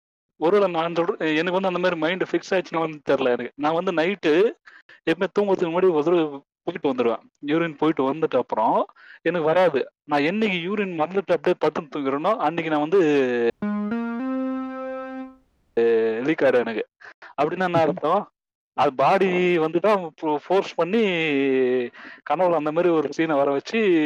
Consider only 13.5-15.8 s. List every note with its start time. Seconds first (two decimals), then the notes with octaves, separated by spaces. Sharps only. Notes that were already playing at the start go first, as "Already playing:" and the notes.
13.62 G#3
13.91 A#3
14.20 C4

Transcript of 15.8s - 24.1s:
லீக் ஆயிடும் எனக்கு. அப்படின்னா என்ன அர்த்தம்? அது பாடி வந்து தான் ஃபோர்ஸ் பண்ணி கனவுல அந்த மாதிரி ஒரு சீனை வர வச்சு